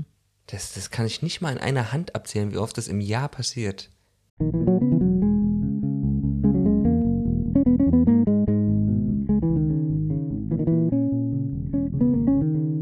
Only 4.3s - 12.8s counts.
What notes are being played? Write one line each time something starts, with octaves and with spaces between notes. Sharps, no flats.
A#1 D#3
E3
A#2
F#3
C#3 B3
E3
E1 F#3
E1 G#3
E1
C#3
C#3
C#2
C#2
C#3 G#3
F#3
F#1 G#3
E2 A#3
F#1
E1
E1
C#4
E1 B3
C#4
E2
B3
G#2 A#3
G#2 G#3
G#2 G#3
G#1
B2
C#2
C#2 G#3
E3
C#2
D#3
C#3
G#1
C#3
G#1
A#2 E3
D#3
A#2 E3
A#2 C#4
A#2
C#3
E1
E1 C#4
C#3
B3
G#1 A#3
C#4
C#3
D#3
C#3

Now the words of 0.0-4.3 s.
das, das kann ich nicht mal in einer Hand abzählen, wie oft das im Jahr passiert.